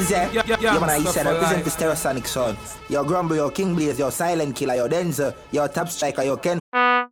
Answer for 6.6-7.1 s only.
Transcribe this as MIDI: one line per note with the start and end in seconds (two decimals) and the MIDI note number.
6.74 7.00 59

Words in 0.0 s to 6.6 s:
Yeah. Yeah, yeah, yeah, Yo, man, stuff said represent the Stereosonic son. Your Grumble, your King Blaze, your Silent Killer, your Denzer, your Top Striker, your Ken